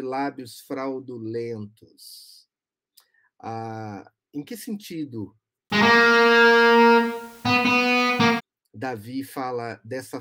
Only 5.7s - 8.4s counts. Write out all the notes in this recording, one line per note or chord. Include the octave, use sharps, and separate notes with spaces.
G#3
A#3
B3
B3
A#3